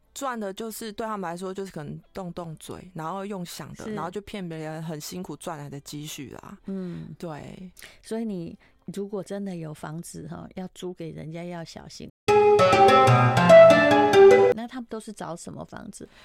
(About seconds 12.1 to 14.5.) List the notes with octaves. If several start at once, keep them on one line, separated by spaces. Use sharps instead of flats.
G#4
F#3
G4
C4
B2
F3
E5
D4
G#4
G4
B4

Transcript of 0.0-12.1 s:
赚的就是对他们来说，就是可能动动嘴，然后用想的，然后就骗别人很辛苦赚来的积蓄啦。嗯，对。所以你。如果真的有房子哈，要租给人家要小心。